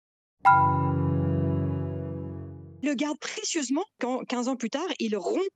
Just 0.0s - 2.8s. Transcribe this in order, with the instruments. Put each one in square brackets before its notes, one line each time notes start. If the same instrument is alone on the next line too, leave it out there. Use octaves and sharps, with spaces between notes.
[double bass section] F#2 C#3 E3 [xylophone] G5 B5 F6